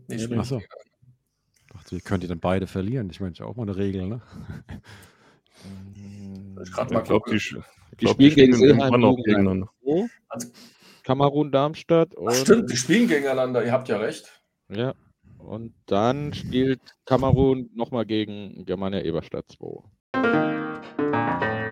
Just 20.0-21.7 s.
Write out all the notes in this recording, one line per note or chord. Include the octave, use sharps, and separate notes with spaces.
C4
A#3
D#3
D3
A#2
F2
A2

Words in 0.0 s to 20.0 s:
nee, spielen Ach so. Ich dachte, wie könnt ihr denn beide verlieren? Ich meine, ist ja auch mal eine Regel, ne? Ich grad mal Ich glaube, die, ich Die glaub, spielen gegen irgendwann Silheim noch gegeneinander. Also- Kamerun Darmstadt und, Ach, stimmt, die spielen gegeneinander. Ihr habt ja recht. ja, und dann spielt Kamerun nochmal gegen Germania Eberstadt 2.